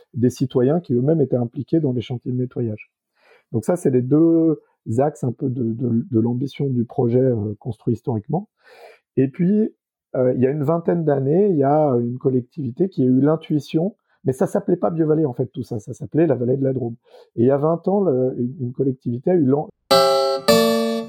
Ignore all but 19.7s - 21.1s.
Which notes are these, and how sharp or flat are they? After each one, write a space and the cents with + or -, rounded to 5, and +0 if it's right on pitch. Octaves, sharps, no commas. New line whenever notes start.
C#4 -40 G4 +0 E5 +20
A#3 -45 D5 -10 A5 +0